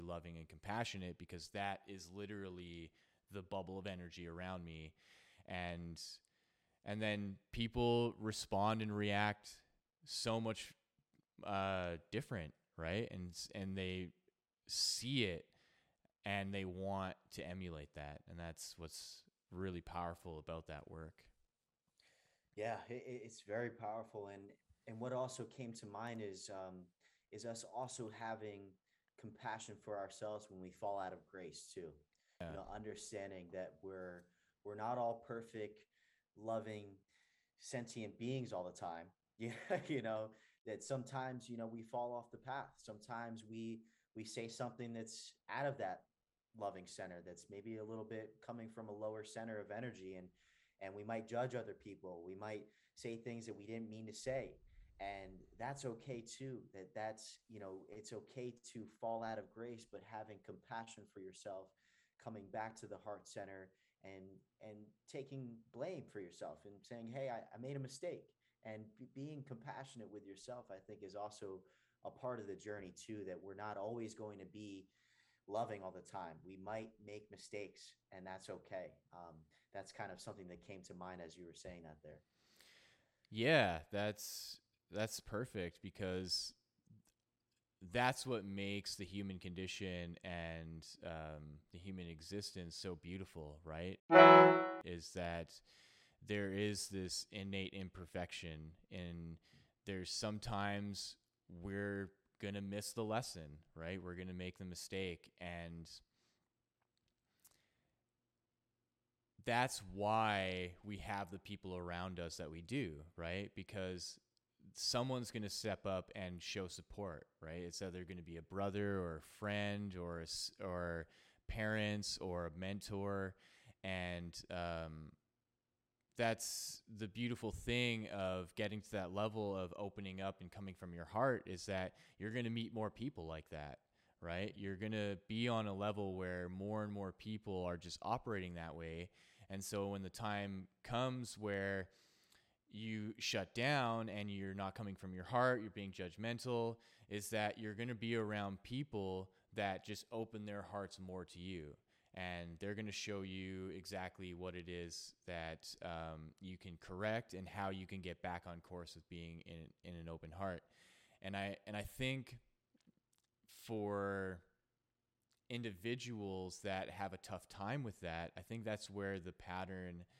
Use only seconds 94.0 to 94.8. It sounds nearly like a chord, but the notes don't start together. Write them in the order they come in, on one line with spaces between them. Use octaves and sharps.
E3 F#3 E4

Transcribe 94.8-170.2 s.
Is that there is this innate imperfection, and there's sometimes we're going to miss the lesson, right? We're going to make the mistake. And that's why we have the people around us that we do, right? Because someone's going to step up and show support, right? It's either going to be a brother or a friend or a, or parents or a mentor, and um, that's the beautiful thing of getting to that level of opening up and coming from your heart is that you're going to meet more people like that right? You're going to be on a level where more and more people are just operating that way. And so when the time comes where you shut down and you're not coming from your heart, you're being judgmental, is that you're going to be around people that just open their hearts more to you. And they're going to show you exactly what it is that um, you can correct and how you can get back on course with being in, in an open heart. And I, and I think for individuals that have a tough time with that, I think that's where the pattern